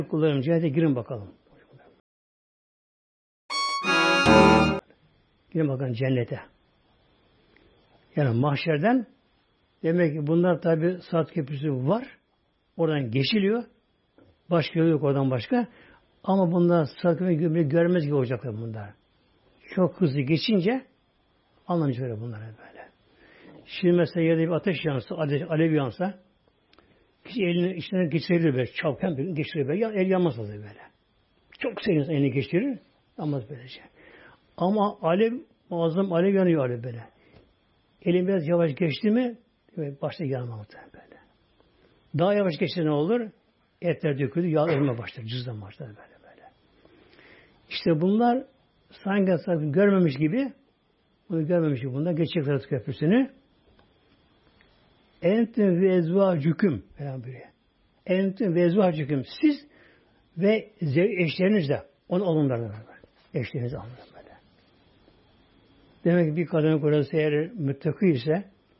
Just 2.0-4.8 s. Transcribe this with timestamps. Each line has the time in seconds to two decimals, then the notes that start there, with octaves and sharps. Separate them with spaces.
3.51 C#6
3.84 E3 F#3 C#4 C#5 D#6 F6
4.26 D#2 A2 G3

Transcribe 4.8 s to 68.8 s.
Girin bakalım cennete. Yani mahşerden demek ki bunlar tabi saat köprüsü var. Oradan geçiliyor. Başka yok oradan başka. Ama bunlar saat köprüsü görmez gibi olacaklar bunlar. Çok hızlı geçince anlamış böyle bunlar böyle. Şimdi mesela yerde bir ateş yansa, ateş, alev yansa kişi elini içine geçirir böyle. Çapken bir geçirir böyle. Ya, el yanmaz oluyor böyle. Çok serin elini geçirir. Yanmaz böylece. Ama alev muazzam alev yanıyor alev böyle. Elim biraz yavaş geçti mi başta yanma böyle. Daha yavaş geçti ne olur? Etler dökülür, yağ erime başlar, cızdan başlar böyle böyle. İşte bunlar sanki, sanki görmemiş gibi bunu görmemiş gibi bunlar geçecekler Sırat Köprüsü'nü. Entüm ve ezvacüküm falan böyle. Entüm ve ezvacüküm siz ve eşleriniz de onu alınlar. Eşleriniz alınlar böyle. Demek ki bir kadının kocası eğer müttaki ise